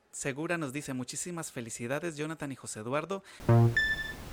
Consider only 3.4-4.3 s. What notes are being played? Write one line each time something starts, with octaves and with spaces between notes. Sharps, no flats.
A#2
A6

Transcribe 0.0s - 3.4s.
Segura nos dice muchísimas felicidades Jonathan y José Eduardo,